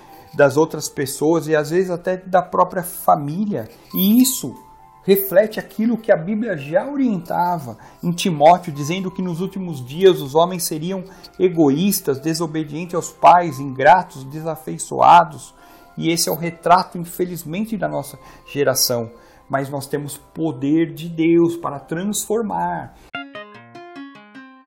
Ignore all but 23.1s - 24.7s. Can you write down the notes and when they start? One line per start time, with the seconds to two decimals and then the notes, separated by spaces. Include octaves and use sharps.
23.14 C#4 F5
23.35 G#3 D#5
23.54 A#2
23.75 F4
23.96 C#4
24.15 G#3
24.35 C4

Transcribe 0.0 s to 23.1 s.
das outras pessoas e às vezes até da própria família. E isso reflete aquilo que a Bíblia já orientava em Timóteo, dizendo que nos últimos dias os homens seriam egoístas, desobedientes aos pais, ingratos, desafeiçoados. E esse é o retrato, infelizmente, da nossa geração mas nós temos poder de Deus para transformar.